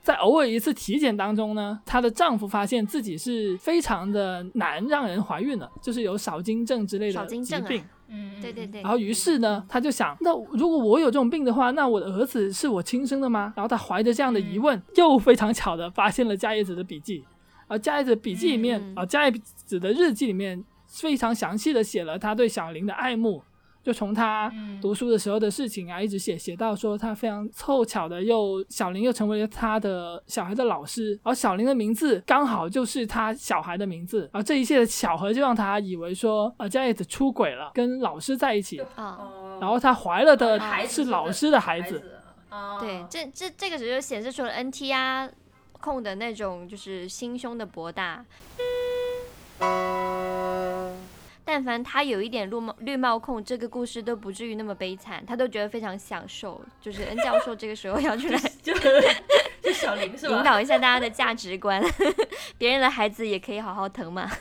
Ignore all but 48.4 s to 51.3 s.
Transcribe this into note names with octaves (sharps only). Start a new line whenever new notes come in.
B4
F#3 E5 B5 C#6